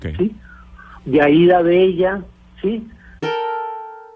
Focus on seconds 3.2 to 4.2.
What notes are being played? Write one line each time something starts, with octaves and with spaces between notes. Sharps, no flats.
A4 A#4 G5